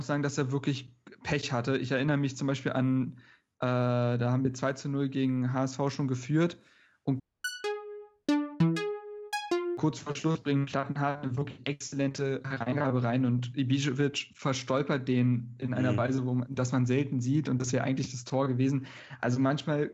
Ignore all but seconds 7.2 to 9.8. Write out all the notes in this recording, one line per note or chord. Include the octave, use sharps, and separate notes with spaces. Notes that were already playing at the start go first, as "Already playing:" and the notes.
F#6
G#4
D4
E3
G#4
G#5
F4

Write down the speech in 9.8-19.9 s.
kurz vor Schluss bringen Plattenhardt eine wirklich exzellente Hereingabe rein und Ibišević verstolpert den in einer mhm. Weise, wo man, dass man selten sieht und das wäre eigentlich das Tor gewesen. Also manchmal